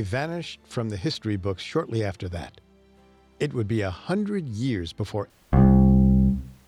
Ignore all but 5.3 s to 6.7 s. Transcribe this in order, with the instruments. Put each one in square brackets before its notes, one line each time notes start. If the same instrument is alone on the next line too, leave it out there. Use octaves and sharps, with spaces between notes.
[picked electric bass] C2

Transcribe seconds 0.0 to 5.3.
vanished from the history books shortly after that. It would be a hundred years before